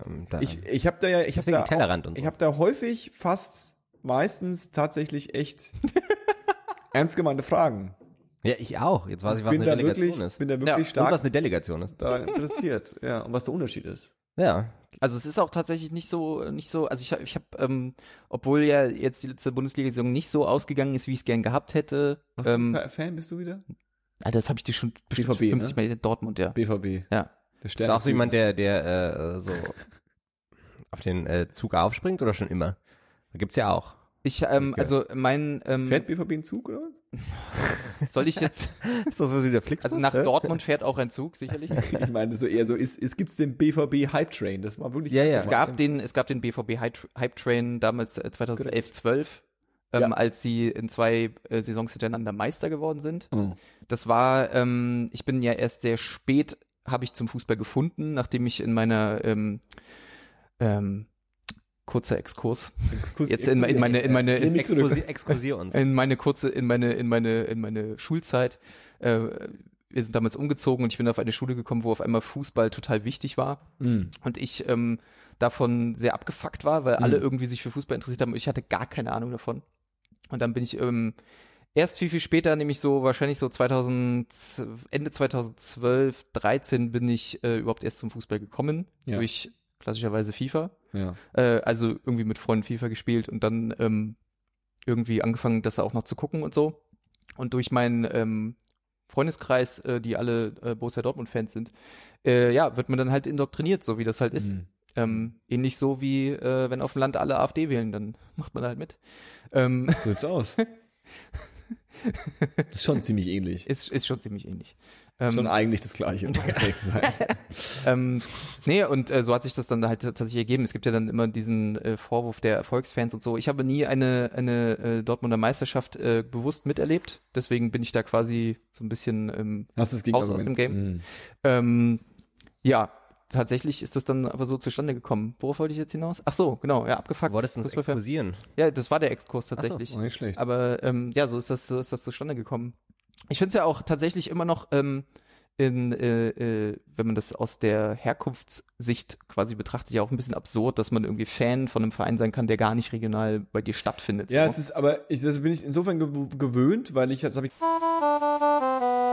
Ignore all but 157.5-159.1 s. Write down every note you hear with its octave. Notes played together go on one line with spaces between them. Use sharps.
E4
E4
D4
D4
D4
C4
B3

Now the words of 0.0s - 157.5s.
Ähm, da, Ich, ich habe da ja, ich habe da, Tellerrand und so. ich habe da häufig fast meistens tatsächlich echt ernst gemeinte Fragen. ja, ich auch. Jetzt weiß ich, was bin eine da Delegation wirklich, ist. bin da Ja, wirklich und Und stark was eine Delegation ist. daran interessiert, ja, und was der Unterschied ist. Ja. Also es ist auch tatsächlich nicht so, nicht so, also ich habe, ich hab, ähm, obwohl ja jetzt die letzte Bundesliga-Saison nicht so ausgegangen ist, wie ich es gern gehabt hätte, Was ähm, Fan bist du wieder? Ah, das habe ich dir schon bestimmt BVB, 50 Mal Dortmund, ja. BVB. Ja. Der Ist Stern auch so jemand, der, der äh, so auf den äh, Zug aufspringt oder schon immer? Da gibt's ja auch. Ich, ähm, also mein, ähm, Fährt BVB einen Zug oder was? soll ich jetzt, Ist das was wie der Flixbus? also nach Dortmund fährt auch ein Zug, sicherlich. Ich meine, so eher so ist, es gibt's den BVB Hype Train. Das war wirklich. Ja, ja. Es gab den, es gab den BVB Hype, Hype Train damals äh, 2011, 12, ähm, Ja. als sie in zwei äh, Saisons hintereinander Meister geworden sind. Oh. Das war, ähm, ich bin ja erst sehr spät, habe ich zum Fußball gefunden, nachdem ich in meiner ähm, ähm, kurzer Exkurs Exkurs- jetzt in, in meine in meine in, exkursier uns. in meine kurze in meine in meine in meine Schulzeit äh, wir sind damals umgezogen und ich bin auf eine Schule gekommen, wo auf einmal Fußball total wichtig war Mhm. und ich ähm, davon sehr abgefuckt war, weil alle irgendwie sich für Fußball interessiert haben. Ich hatte gar keine Ahnung davon. Und dann bin ich ähm, erst viel, viel später, nämlich so wahrscheinlich so 2000, Ende 2012, 13 bin ich äh, überhaupt erst zum Fußball gekommen, Ja. durch klassischerweise FIFA. Ja. Äh, also irgendwie mit Freunden FIFA gespielt und dann ähm, irgendwie angefangen, das auch noch zu gucken und so. Und durch meinen ähm, Freundeskreis, äh, die alle äh, Borussia Dortmund-Fans sind, äh, ja, wird man dann halt indoktriniert, so wie das halt ist. Mhm. Ähm, ähnlich so wie äh, wenn auf dem Land alle AfD wählen, dann macht man halt mit. Ähm, So sieht's aus. Ist schon ziemlich ähnlich. ist, ist schon ziemlich ähnlich. Schon Ähm, eigentlich das Gleiche, um ähm, nee, und äh, so hat sich das dann halt tatsächlich ergeben. Es gibt ja dann immer diesen äh, Vorwurf der Erfolgsfans und so. Ich habe nie eine, eine äh, Dortmunder Meisterschaft äh, bewusst miterlebt. Deswegen bin ich da quasi so ein bisschen ähm, Hast Raus aus dem Game. Mhm. Ähm, ja, tatsächlich ist das dann aber so zustande gekommen. Worauf wollte ich jetzt hinaus? Ach so, genau, ja, abgefuckt. Du wolltest uns Fußballfan. exkursieren. Ja, das war der Exkurs tatsächlich. Oh, nicht schlecht. Aber ähm, ja, so ist das, so ist das zustande gekommen. Ich finde es ja auch tatsächlich immer noch ähm, in, äh, äh, wenn man das aus der Herkunftssicht quasi betrachtet, ja auch ein bisschen absurd, dass man irgendwie Fan von einem Verein sein kann, der gar nicht regional bei dir stattfindet. Ja, so. es ist, aber ich, das bin ich insofern gew gewöhnt, weil ich, das habe ich